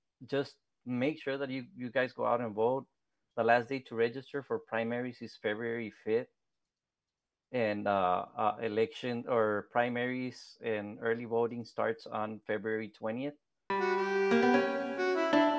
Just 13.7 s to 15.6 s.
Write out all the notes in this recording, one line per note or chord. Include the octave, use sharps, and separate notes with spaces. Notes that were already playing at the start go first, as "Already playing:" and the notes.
Already playing: G3
F#4
G4
A#3
B3
C#4
F#4
E4
D4 E4